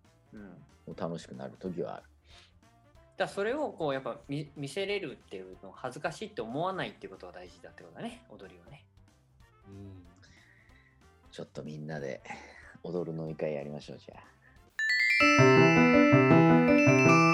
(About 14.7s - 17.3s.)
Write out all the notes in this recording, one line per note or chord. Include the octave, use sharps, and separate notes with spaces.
A6
B6
C7
D7
D4 E6 E7
C3
E3
B3
D4
C3
E3
B3
D4 D7
E7
C3 D7
E7
E3 D6 D7